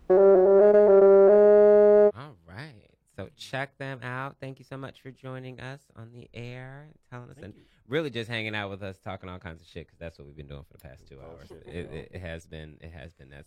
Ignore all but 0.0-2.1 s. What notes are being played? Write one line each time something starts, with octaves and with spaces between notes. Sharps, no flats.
F#3
G3
F#3
G3
G#3
G#3
G3
G3
G#3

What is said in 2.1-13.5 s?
All right. So check them out. Thank you so much for joining us on the air, telling us, and really just hanging out with us, talking all kinds of shit, because that's what we've been doing for the past two hours. It, it, it has been, it has been that.